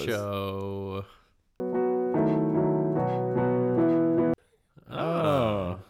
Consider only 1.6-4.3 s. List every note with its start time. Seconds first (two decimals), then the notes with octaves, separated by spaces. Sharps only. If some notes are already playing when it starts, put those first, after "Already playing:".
Already playing: F#3 B3 F#4
1.73 F#3 B3 F#4
2.14 D#3 F#3 A3 E4
2.54 D#3 F#3 A3 E4
2.95 B2 F#3 B3 F#4
3.36 B2 F#3 B3 F#4
3.77 E3 B3 E4
4.18 E3 B3 E4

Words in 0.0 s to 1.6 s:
show.